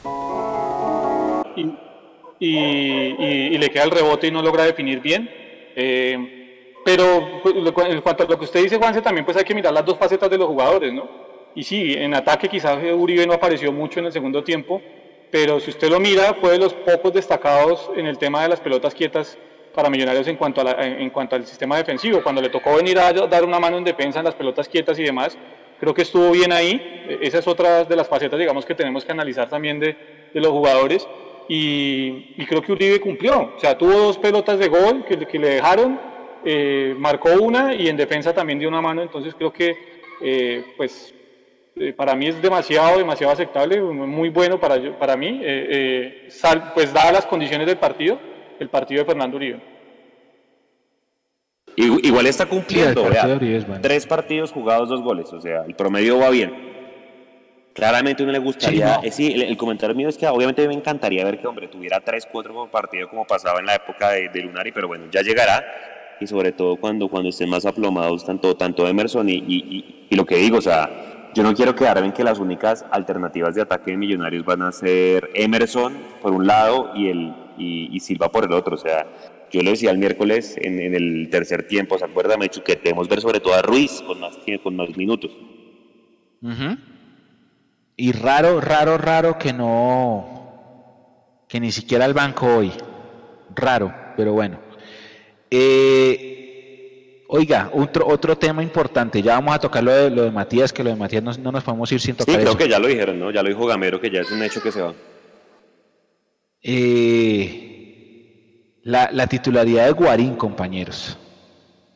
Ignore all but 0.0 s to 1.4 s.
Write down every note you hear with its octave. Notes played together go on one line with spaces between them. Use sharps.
C#3 B4
B4
F#3 A3
A4
C#3 G#4
F#4
F#3 A3
D#4
C#3 C#4
B3
F#3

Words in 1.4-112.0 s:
Y, y, y- y le queda el rebote y no logra definir bien. Eh, pero pues, en cuanto a lo que usted dice, Juanse, también pues hay que mirar las dos facetas de los jugadores, ¿no? Y sí, en ataque quizás Uribe no apareció mucho en el segundo tiempo, pero si usted lo mira, fue de los pocos destacados en el tema de las pelotas quietas para Millonarios en cuanto, a la- en cuanto al sistema defensivo. Cuando le tocó venir a dar una mano en defensa en las pelotas quietas y demás, creo que estuvo bien ahí. Eh, Esa es otra de las facetas, digamos, que tenemos que analizar también de, de los jugadores. Y, y creo que Uribe cumplió. O sea, tuvo dos pelotas de gol que, que le dejaron, eh, marcó una y en defensa también dio una mano. Entonces creo que, eh, pues, eh, para mí es demasiado, demasiado aceptable, muy bueno para, yo- para mí, eh, eh, sal- pues dadas las condiciones del partido, el partido de Fernando Uribe. Igu- Igual está Sí, cumpliendo, partido vea. es bueno. Tres partidos jugados, dos goles, o sea, el promedio va bien. Claramente a uno le gustaría, Sí, no. eh, sí, el, el comentario mío es que obviamente me encantaría ver que, hombre, tuviera tres, cuatro por partido como pasaba en la época de, de Lunari, pero bueno, ya llegará, y sobre todo cuando, cuando estén más aplomados tanto, tanto Emerson y, y, y- y lo que digo, o sea, yo no quiero quedarme en que las únicas alternativas de ataque de Millonarios van a ser Emerson por un lado y, el, y, Silva por el otro, o sea, yo lo decía el miércoles en, en el tercer tiempo, ¿se acuerda, Mechu? Que debemos ver sobre todo a Ruiz con más, con más minutos. Y raro, raro, raro que no, que ni siquiera el banco hoy. Raro, pero bueno. Eh, oiga, otro, otro tema importante. Ya vamos a tocar lo de, lo de Matías, que lo de Matías no, no nos podemos ir sin Sí, tocar creo eso. que ya lo dijeron, ¿no? Ya lo dijo Gamero, que ya es un hecho que se va. Eh, la, la titularidad de Guarín, compañeros.